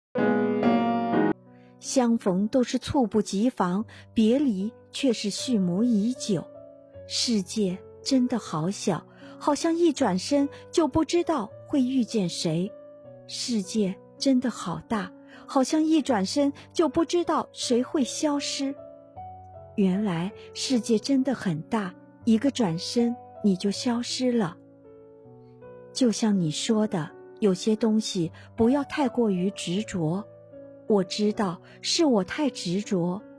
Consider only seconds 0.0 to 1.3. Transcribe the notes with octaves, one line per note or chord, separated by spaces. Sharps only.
A#2 G#3 B3
A#2 F#3 A#3
E3 G#3 D#4 F#4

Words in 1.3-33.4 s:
相逢都是猝不及防，别离却是蓄谋已久。世界真的好小，好像一转身就不知道会遇见谁；世界真的好大，好像一转身就不知道谁会消失。原来世界真的很大，一个转身你就消失了。就像你说的，有些东西不要太过于执着。我知道是我太执着，